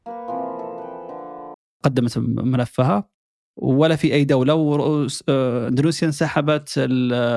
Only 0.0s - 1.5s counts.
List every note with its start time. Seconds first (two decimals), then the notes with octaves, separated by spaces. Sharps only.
0.06 A#3 B4 C#6
0.28 C3 E3 F3
0.59 A4
0.78 B4 G5
1.09 D3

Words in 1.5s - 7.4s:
قدمت ملفها. ولا في أي دولة آه، إندونيسيا انسحبت ال-